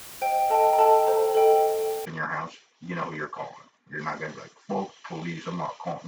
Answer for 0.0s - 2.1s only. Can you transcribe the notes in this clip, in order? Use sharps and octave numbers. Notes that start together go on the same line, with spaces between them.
C5 D#5 G5
A4 D#5 G5 A5
A#5
A4 D#5 G5 A5
A4 C5 G5 A#5
A4 D#5 G5